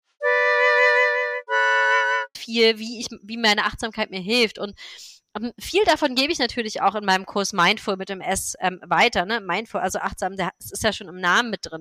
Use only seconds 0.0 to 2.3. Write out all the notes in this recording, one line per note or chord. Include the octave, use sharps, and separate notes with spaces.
B4 D5
A4 C#5 B5 F#6